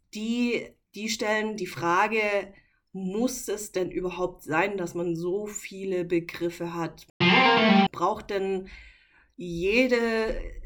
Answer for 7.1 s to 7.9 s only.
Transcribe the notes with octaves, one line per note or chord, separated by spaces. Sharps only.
F3
C4
A#3
A3
G3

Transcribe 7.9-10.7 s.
Braucht denn jede,